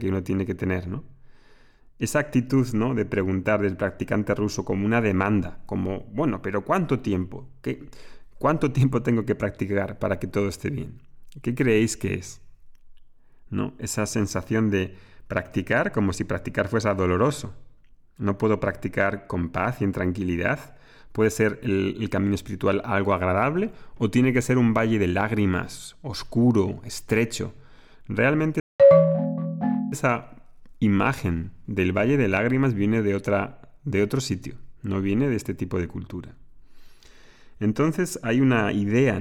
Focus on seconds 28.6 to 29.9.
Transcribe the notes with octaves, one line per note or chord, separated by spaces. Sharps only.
C#5
E3 D#5
G#3 B3
E3
G#3 B3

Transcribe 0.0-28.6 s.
que uno tiene que tener, ¿no? Esa actitud, ¿no? De preguntar del practicante ruso como una demanda, como, bueno, pero ¿cuánto tiempo? ¿Qué, ¿Cuánto tiempo tengo que practicar para que todo esté bien? ¿Qué creéis que es? Esa sensación de practicar como si practicar fuese doloroso. No puedo practicar con paz y en tranquilidad. ¿Puede ser el, el, camino espiritual algo agradable o tiene que ser un valle de lágrimas, oscuro, estrecho? Realmente